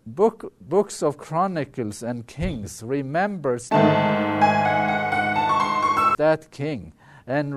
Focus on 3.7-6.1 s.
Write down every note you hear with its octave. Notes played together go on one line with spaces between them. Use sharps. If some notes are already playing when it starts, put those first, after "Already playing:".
G#2 D#3 A3 A5
G#5
F#5
F#5
F#5
A5
C#6
C6
C#6
E6